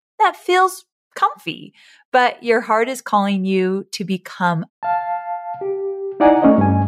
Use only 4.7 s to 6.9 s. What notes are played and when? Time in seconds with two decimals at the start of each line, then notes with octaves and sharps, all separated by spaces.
4.83 F5 A5
5.61 G4
6.20 D#4 E4 D5 F#5 G#5 A#5
6.42 A3 C#4 C#5 D#5
6.58 G2 G#5